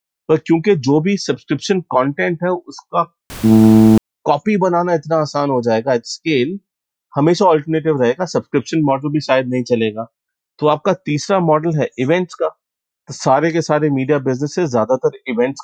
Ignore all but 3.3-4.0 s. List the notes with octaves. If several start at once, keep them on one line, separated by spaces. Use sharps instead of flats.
A2